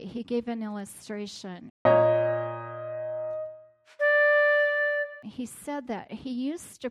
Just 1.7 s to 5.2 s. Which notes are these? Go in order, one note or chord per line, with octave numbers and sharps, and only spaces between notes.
A#2 C#5 D#5 A#5
D5